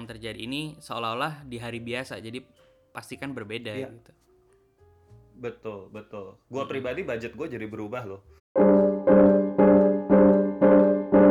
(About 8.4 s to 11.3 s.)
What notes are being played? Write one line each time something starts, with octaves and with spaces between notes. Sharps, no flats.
G3 D4 G#4 C5
G3 D4 G#4 C5
G3 D4 G#4 C5
G3 D4 G#4 C5
G3 D4 G#4 C5
G3 D4 G#4 C5